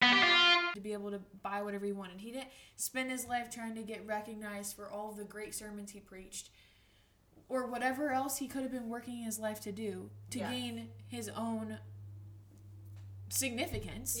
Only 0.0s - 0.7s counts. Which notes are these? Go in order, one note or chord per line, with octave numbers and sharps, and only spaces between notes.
B3
G4
F4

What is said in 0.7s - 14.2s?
to be able to buy whatever he wanted. He didn't spend his life trying to get recognized for all the great sermons he preached or whatever else he could have been working his life to do to Yes. gain his own significance.